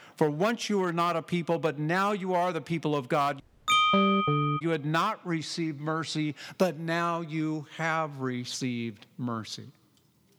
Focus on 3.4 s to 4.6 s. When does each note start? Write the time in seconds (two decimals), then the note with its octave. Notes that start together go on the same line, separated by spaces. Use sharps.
3.68 D#6 D7 G7
3.93 G3
4.28 D3